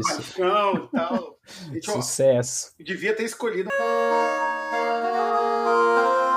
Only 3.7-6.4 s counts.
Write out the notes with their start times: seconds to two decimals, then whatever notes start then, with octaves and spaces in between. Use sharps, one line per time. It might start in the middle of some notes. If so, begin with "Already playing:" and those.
Already playing: C#5
3.79 A#3
4.10 D#4
4.41 D#4
4.72 A#3 F5
5.03 A#3 F#4
5.14 F#4
5.18 G#4
5.34 A#3 G#4
5.65 F4 A#4
5.96 C4 C5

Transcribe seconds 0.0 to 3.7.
isso. Paixão e tal. Gente, Sucesso. Ó, devia ter escolhido